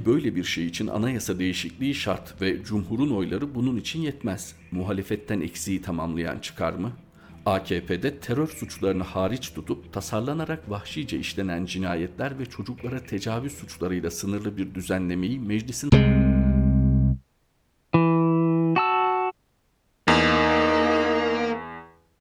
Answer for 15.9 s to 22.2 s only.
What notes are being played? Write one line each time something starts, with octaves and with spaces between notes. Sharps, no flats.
C2 C3 G#3
E3
F#4 A5 E6
E2 A#3 D#4